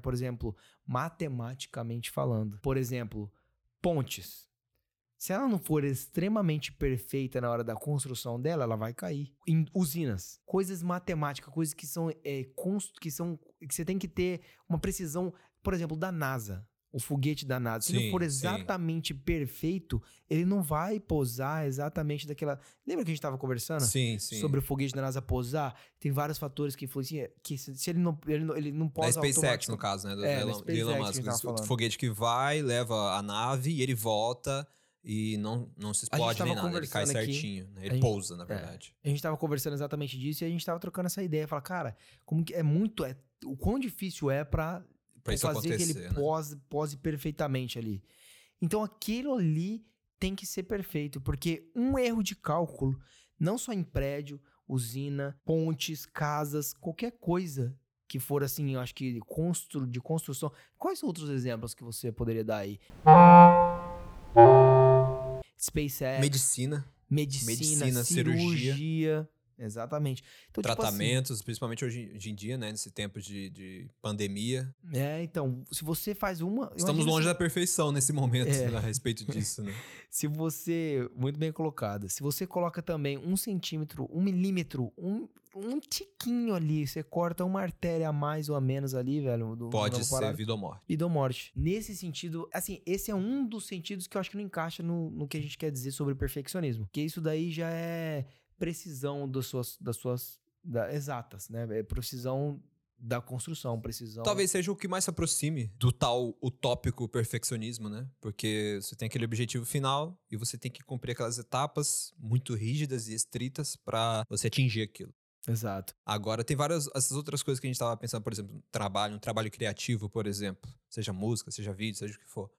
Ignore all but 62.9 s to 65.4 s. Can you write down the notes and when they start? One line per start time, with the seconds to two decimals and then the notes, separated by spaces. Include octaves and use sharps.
63.06 D#3
63.14 F3
64.36 A#2
64.45 C3